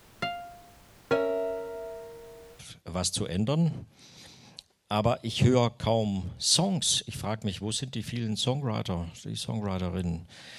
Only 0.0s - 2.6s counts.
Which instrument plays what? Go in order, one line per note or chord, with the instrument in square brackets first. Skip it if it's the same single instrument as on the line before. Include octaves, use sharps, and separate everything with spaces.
[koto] F5
[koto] C#4 G#5 [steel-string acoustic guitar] A#4 E5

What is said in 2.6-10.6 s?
was zu ändern. Aber ich höre kaum Songs. Ich frage mich, wo sind die vielen Songwriter, die Songwriterinnen,